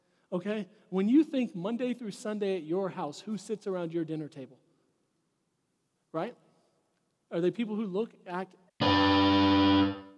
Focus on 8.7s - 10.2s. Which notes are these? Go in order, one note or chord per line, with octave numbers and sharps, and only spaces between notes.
D4 B4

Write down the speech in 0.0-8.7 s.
Okay? When you think Monday through Sunday at your house, who sits around your dinner table? Right? Are they people who look, act,